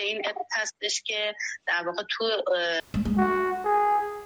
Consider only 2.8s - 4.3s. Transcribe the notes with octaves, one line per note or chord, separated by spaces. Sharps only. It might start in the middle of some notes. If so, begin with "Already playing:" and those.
G#3
G#3
F#4
G#4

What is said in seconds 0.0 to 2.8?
این هستش که در واقع تو